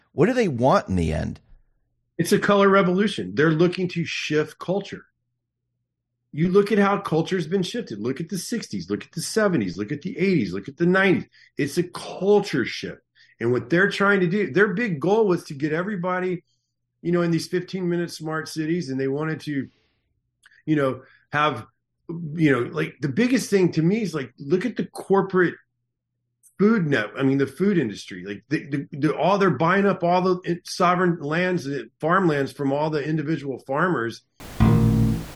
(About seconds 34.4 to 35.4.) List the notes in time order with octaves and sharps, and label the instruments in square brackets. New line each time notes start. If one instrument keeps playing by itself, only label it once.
[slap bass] A1 A#2 D#3